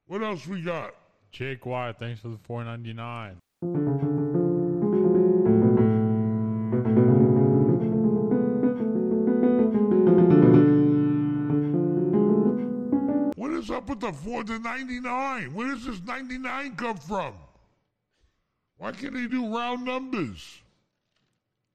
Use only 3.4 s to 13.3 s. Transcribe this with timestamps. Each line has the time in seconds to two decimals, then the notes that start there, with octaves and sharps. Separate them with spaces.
3.62 F3
3.74 D3
3.87 C#3
4.02 D3
4.18 D3
4.34 F3
4.82 G#3
4.92 F#3
5.04 F3
5.15 F#3
5.45 A2
5.62 B2
5.77 A2
6.72 B2
6.85 A2
6.96 B2
7.08 C#3
7.20 B2
7.36 C#3
7.52 D3
7.68 F3
7.80 A3
7.92 A3
8.04 G#3
8.16 A3
8.31 B3
8.63 B3
8.80 A3
8.95 F#3
9.11 A3
9.27 B3
9.43 B3
9.59 A3
9.74 G#3
9.91 F#3
10.07 F3
10.18 F3
10.30 D3
10.42 B2
10.54 D3
11.50 D3
11.74 F3
11.97 F#3
12.13 G#3
12.29 A3
12.45 B3
12.92 C#4
13.08 D4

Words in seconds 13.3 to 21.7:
What is up with the four to ninety nine? Where does this ninety nine come from? Why can't they do round numbers?